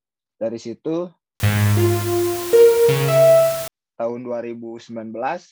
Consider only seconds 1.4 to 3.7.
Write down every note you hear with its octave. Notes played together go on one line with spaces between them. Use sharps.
G#2
F4
A#4
C#3
E5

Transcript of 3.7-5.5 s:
tahun 2019